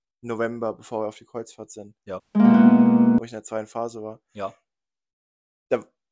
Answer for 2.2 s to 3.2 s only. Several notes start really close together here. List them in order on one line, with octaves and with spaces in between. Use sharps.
G#3 A#3 B2 E4 B3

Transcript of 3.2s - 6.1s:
wo ich in der zweiten Phase war. Ja. Da,